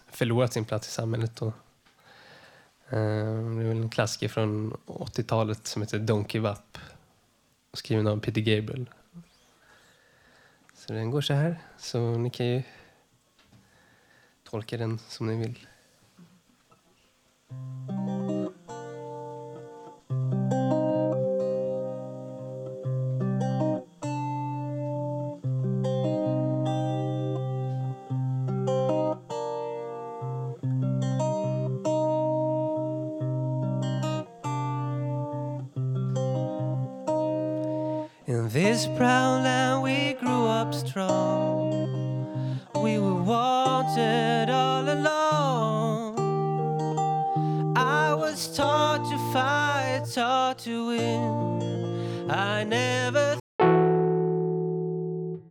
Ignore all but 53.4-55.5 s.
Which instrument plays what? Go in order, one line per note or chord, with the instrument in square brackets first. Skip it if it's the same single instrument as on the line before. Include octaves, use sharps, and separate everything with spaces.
[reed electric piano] E3 F#4 A4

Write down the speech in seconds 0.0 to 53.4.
förlora sin plats i samhället. Och, um, det är väl en klassiker från 80-talet som heter Don't Give Up. Skriven av Peter Gabriel. Så den går så här. Så ni kan ju tolka den som ni vill. This proud land up strong. We were wanted all along. I was taught to fight, taught to win. I never